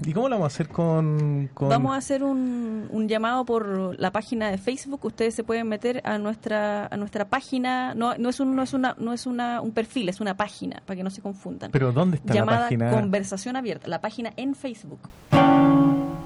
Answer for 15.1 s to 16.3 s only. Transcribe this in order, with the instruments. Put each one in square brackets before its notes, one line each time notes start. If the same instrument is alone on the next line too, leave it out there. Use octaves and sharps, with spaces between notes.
[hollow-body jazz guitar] D3 E3 C#4 D4 F5 G5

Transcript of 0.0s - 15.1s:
¿Y cómo lo vamos a hacer con...? con- Vamos a hacer un, un llamado por la página de Facebook. Ustedes se pueden meter a nuestra a nuestra página. No, no es un no es una no es una un perfil, es una página para que no se confundan. Pero ¿dónde está la llamada página? Conversación Abierta, la página en Facebook.